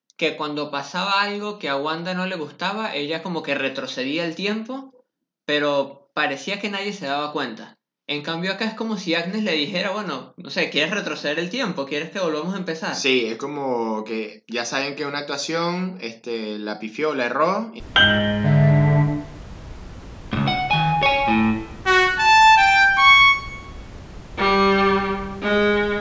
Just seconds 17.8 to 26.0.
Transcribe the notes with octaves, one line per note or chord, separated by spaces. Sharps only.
G#2 D#5 G6 F#7 G7
D3 E5
C#2 G#2
F#5
D#3 G#5
C#5 G#5
A2
F#4
A5
G5
C#6
G3
G#3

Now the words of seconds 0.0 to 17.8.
que cuando pasaba algo que a Wanda no le gustaba, ella como que retrocedía el tiempo, pero parecía que nadie se daba cuenta. En cambio acá es como si Agnes le dijera, bueno, no sé, ¿quieres retroceder el tiempo? ¿Quieres que volvamos a empezar? Sí, es como que ya saben que una actuación este, la pifió, la erró, y